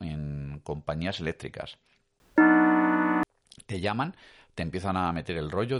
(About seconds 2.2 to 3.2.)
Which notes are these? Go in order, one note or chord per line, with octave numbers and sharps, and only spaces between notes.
F#3 B3 D4 D#4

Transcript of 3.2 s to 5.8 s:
Te llaman, te empiezan a meter el rollo